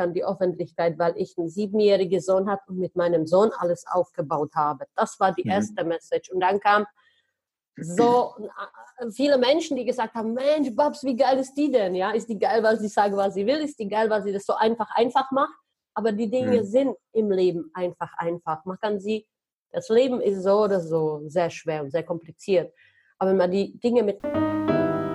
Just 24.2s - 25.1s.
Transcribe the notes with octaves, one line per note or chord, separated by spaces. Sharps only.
D4
G#2 D#4
D#3 G3 B3 E4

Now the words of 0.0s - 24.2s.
an die Öffentlichkeit, weil ich einen siebenjährigen Sohn hatte und mit meinem Sohn alles aufgebaut habe. Das war die mhm. erste Message. Und dann kam so äh, viele Menschen, die gesagt haben, Mensch, Babs, wie geil ist die denn? Ja, ist die geil, weil sie sagt, was sie will? Ist die geil, weil sie das so einfach, einfach macht? Aber die Dinge mhm. sind im Leben einfach, einfach. Man kann sie, das Leben ist so oder so sehr schwer und sehr kompliziert. Aber wenn man die Dinge mit